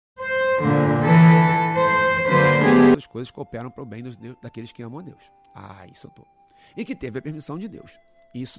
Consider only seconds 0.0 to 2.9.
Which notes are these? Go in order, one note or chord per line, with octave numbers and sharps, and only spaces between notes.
C5
A#2 D3
E3 A4 B4
C5
D3 F#3 A#3 B4 C5
A3 B3 G4 G#4